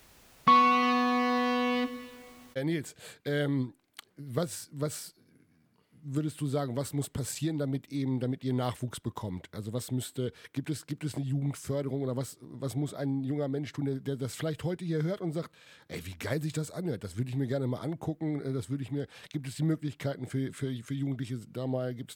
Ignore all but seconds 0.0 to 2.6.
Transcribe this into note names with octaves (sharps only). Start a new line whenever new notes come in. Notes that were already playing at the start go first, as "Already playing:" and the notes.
B3 C#6